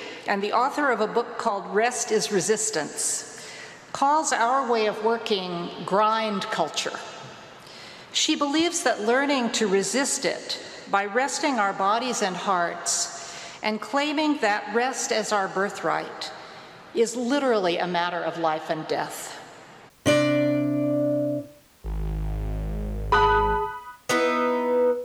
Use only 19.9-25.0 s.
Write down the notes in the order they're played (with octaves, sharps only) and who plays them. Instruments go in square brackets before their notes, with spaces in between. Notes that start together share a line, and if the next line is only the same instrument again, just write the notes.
[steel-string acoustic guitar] C3 D4 D5
[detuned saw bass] G#1
[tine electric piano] G#4 A5 [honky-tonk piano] B5 D#6 F#6
[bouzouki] B3 D#4 E4 B4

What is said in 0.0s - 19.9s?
and the author of a book called Rest is Resistance, calls our way of working grind culture. She believes that learning to resist it by resting our bodies and hearts and claiming that rest as our birthright is literally a matter of life and death